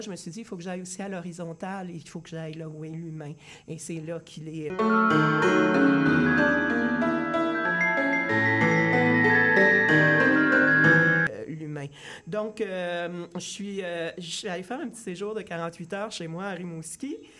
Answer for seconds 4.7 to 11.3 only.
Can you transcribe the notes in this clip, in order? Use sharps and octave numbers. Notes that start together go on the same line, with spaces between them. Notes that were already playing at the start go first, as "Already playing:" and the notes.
Already playing: F#3
A3 C#6
F6
E6
D#3
F#3
C#3 F#6
E2 F#6
G#6
D4 G6
A#3
E4
E4
G6
F3 G#6
C7
C#4 C7
C7
A2 A#6
B6
E3 C7
C7
B6
B3 B6
A#6
A4
G#6
A6
G3 A#6
A6
D#3 G#6
G6
C4 G6
F6
C4 F#6
G#6
E3 G#6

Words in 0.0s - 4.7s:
je me suis dit, il faut que j'aille aussi à l'horizontale. Il faut que j'aille là où est l'humain. Et c'est là qu'il est